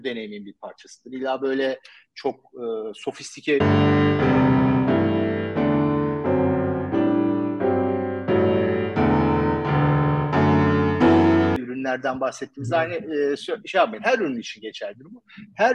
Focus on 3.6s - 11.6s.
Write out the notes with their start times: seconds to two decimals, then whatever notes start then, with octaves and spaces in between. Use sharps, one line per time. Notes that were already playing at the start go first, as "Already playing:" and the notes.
Already playing: G1 G2 D3 A3
4.19 E1 D2 C3 G3
4.87 G2 E3 A3 E4
5.55 E2 D3 A3 D4
6.24 G1 F#2 F#3 C4
6.92 A2 G3 D4
7.60 G2 F#3 C4 G4
8.28 A1 G2 F#3 A3
8.96 E1 E2 D3 A3
9.65 E1 D2 D3
10.33 F#2 D3 A3
11.00 F#2 E3 B3 E4 A4